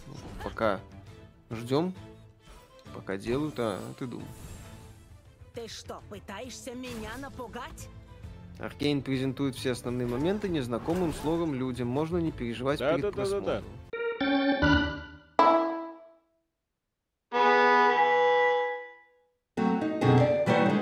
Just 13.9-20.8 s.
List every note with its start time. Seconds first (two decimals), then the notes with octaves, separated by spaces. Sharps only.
13.93 A#4
14.21 C#4 G5 A6
14.62 D#2 D4 B5 F6 F#6
15.39 E4
17.34 B3 G#4 B4
17.89 B4 G#5
19.57 F#3 A3 C4
19.81 D#4
20.01 F#2 B2 D3 C4 G#4
20.20 D5
20.46 E3 G3 D#4 F#4 C5 C#5
20.66 D3 G#3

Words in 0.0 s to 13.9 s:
Пока ждем. Пока делают, а ты думал. Ты что, пытаешься меня напугать? Аркейн презентует все основные моменты незнакомым слогом людям. Можно не переживать Да, перед да, да, да, просмотром.